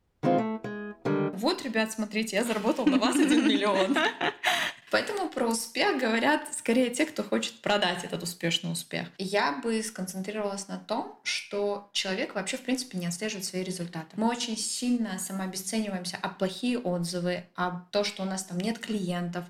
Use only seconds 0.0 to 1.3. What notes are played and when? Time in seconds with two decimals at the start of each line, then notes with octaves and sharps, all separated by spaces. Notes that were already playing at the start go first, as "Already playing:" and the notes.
0.23 D#3 E3 G#3 C4 F4
0.38 A3
0.64 G#3
1.05 D3 D#3 G3 G#3